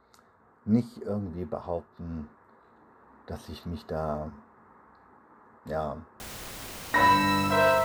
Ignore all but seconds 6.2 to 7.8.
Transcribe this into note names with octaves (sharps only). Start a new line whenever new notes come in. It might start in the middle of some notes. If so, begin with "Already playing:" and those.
G1 D4 B5 E6 A#6 C#7
A#4 C5 E5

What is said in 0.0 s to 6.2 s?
nicht irgendwie behaupten, dass ich mich da ja,